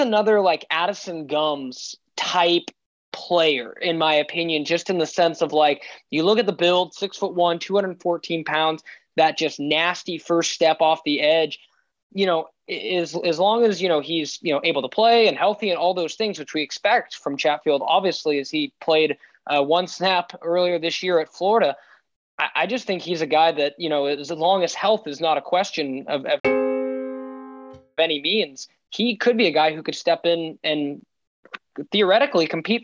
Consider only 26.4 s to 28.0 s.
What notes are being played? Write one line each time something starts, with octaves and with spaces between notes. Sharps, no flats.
C4 G#4 C#7 E7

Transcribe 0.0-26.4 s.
another like Addison Gumbs type player, in my opinion, just in the sense of like you look at the build, six foot one, 214 pounds, that just nasty first step off the edge. You know, is as long as you know he's you know able to play and healthy and all those things which we expect from Chatfield. Obviously, as he played uh, one snap earlier this year at Florida, I, I, just think he's a guy that you know as long as health is not a question of, of